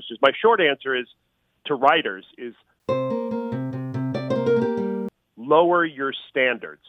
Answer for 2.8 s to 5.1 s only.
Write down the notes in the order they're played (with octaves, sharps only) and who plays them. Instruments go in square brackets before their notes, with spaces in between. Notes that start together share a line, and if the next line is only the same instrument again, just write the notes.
[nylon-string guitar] C3 C5
A#3
A#3
C3
C3
C3
C3 D5
C5
A#3
A#4
A#3
G4
G3